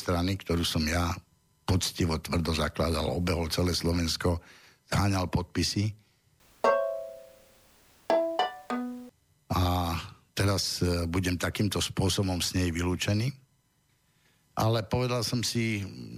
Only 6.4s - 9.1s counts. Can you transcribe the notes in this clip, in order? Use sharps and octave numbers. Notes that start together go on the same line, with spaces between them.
C5 C#5 E5
E4
D5 F#5 B5
B3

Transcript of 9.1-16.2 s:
a teraz e, budem takýmto spôsobom s nej vylúčený. Ale povedal som si,